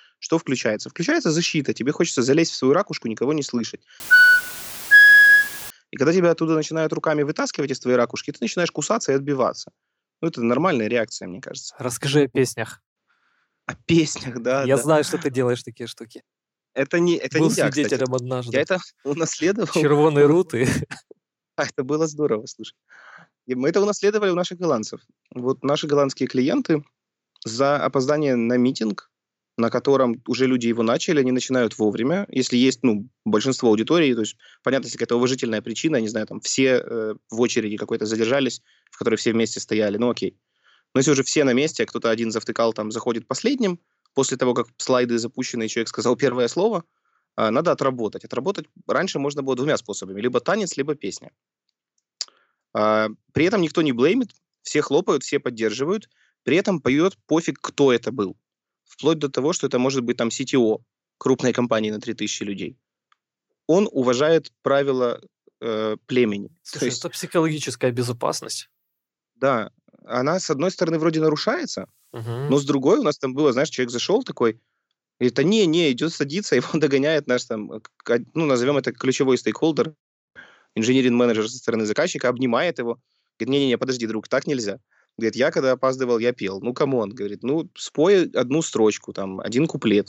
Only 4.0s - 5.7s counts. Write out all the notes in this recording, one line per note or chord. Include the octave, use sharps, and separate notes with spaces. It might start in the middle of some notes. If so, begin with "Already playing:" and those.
F#6
G#6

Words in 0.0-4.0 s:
Что включается? Включается защита, тебе хочется залезть в свою ракушку, никого не слышать.